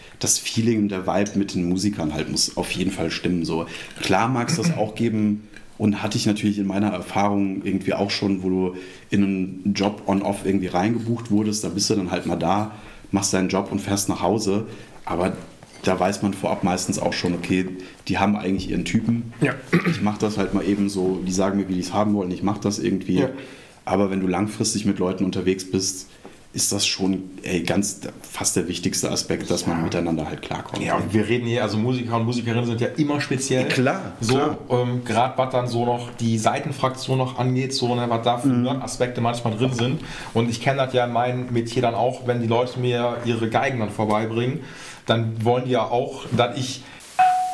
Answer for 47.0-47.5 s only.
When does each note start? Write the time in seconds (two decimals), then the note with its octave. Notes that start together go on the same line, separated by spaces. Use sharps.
47.19 F#5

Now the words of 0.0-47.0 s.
das Feeling und der Vibe mit den Musikern halt muss auf jeden Fall stimmen. So. Klar mag es das auch geben und hatte ich natürlich in meiner Erfahrung irgendwie auch schon, wo du in einen Job on-off irgendwie reingebucht wurdest, da bist du dann halt mal da, machst deinen Job und fährst nach Hause. Aber da weiß man vorab meistens auch schon, okay, die haben eigentlich ihren Typen. Ja. Ich mache das halt mal eben so, die sagen mir, wie die es haben wollen, ich mache das irgendwie. Ja. Aber wenn du langfristig mit Leuten unterwegs bist, ist das schon ey, ganz fast der wichtigste Aspekt, dass man miteinander halt klarkommt. Ja, und wir reden hier, also Musiker und Musikerinnen sind ja immer speziell. Klar, So, klar. ähm, gerade was dann so noch die Seitenfraktion noch angeht, so, ne, was da für Mhm. Aspekte manchmal drin sind. Und ich kenne das ja in meinem Metier dann auch, wenn die Leute mir ihre Geigen dann vorbeibringen, dann wollen die ja auch, dass ich.